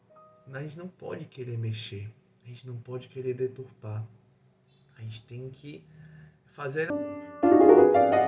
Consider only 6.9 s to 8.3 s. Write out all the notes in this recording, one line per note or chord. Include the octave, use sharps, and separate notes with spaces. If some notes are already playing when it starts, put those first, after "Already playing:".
Already playing: D4
D4 F4
D#4 F#4
F4 G#4
F#4 A#4
G#4 B4
D5 F5
D#5 F#5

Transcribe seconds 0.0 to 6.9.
A gente não pode querer mexer. A gente não pode querer deturpar. A gente tem que fazer